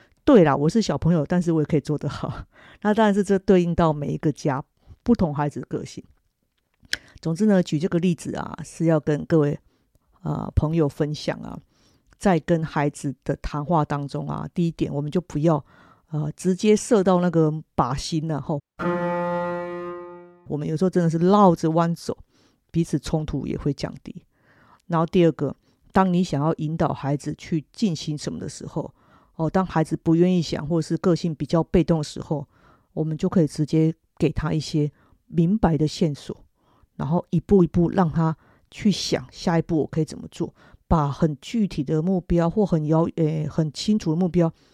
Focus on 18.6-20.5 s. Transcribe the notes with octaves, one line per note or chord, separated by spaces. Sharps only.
F3